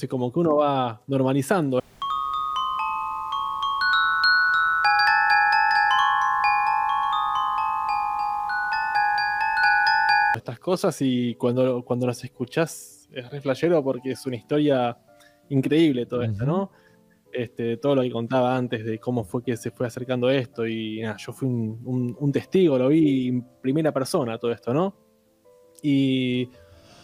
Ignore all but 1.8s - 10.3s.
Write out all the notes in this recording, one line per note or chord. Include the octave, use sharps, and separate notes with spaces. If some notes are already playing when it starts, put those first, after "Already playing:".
C#6
D#6
D#6
C6
A5
C#6
C#6
F#6
E6
F#6
E6
G#5 G#6
G#6
A5 A6
G#5 G#6
A5 A6
A6
G#5 G#6
C6
C#6
C6
G#5
A5
C#6
C#6
D#6
C6
A5
G#5
G#5
F#6
A5 A6
G#5 G#6
G#5 G#6
A5 A6
F#6
G#5 G#6
A5 A6
G#5 G#6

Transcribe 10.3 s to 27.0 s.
estas cosas y cuando, cuando las escuchás es re porque es una historia increíble todo esto, ¿no? Este, todo lo que contaba antes de cómo fue que se fue acercando esto y nada, yo fui un testigo, lo vi en primera persona todo esto, ¿no? Y